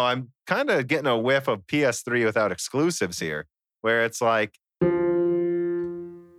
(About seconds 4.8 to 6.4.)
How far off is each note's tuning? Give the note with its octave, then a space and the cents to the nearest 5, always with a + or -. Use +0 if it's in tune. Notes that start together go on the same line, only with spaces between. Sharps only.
F3 -10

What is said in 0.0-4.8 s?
I'm kind of getting a whiff of PS3 without exclusives here, where it's like